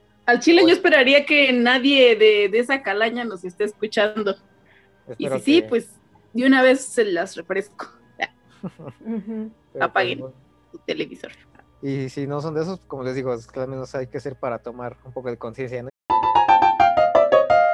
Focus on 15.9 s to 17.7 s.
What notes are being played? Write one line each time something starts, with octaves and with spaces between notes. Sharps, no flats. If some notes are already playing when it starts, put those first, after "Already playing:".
A5 B5
A5 B5
G#5 A#5
G5 A5
G5 A5
F5 G5
D#5 F5
D5 E5
C#5 D#5
D#5 F5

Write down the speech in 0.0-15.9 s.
Al chile yo esperaría que nadie de, de esa calaña nos esté escuchando. Y si sí, pues de una vez se las refresco. Apaguen. pues, tu televisor. Y si no son de esos, como les digo, es que al menos hay que ser para tomar un poco de conciencia, ¿no?